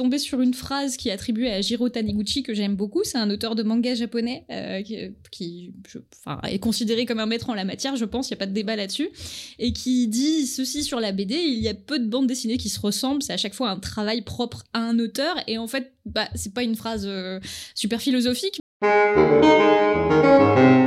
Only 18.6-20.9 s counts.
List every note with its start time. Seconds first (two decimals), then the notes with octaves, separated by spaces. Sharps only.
18.82 G#3
19.16 D#2
19.29 D3
19.42 D#4
19.59 G#3
19.94 E2
20.09 D#3
20.23 C#4
20.39 G#2
20.56 C3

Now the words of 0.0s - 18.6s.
tombée sur une phrase qui est attribuée à Jiro Taniguchi que j'aime beaucoup. C'est un auteur de manga japonais euh, qui, est considéré comme un maître en la matière, je pense. Il n'y a pas de débat là-dessus. Et qui dit ceci sur la BD il y a peu de bandes dessinées qui se ressemblent. C'est à chaque fois un travail propre à un auteur. Et en fait, bah, c'est pas une phrase euh, super philosophique,